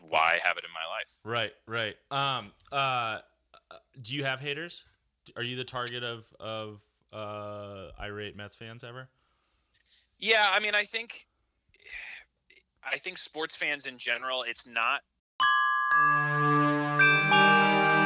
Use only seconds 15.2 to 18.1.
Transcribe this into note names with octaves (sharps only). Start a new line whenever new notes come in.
C6 D6 G#6
D3 D6 G#6
D#3 G3 G6 D7 E7
G#5 D6 F7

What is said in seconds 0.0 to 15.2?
Why have it in my life? Right, right. Um, uh, do you have haters? Are you the target of of uh, irate Mets fans ever? Yeah, I mean, I think I think sports fans in general, it's not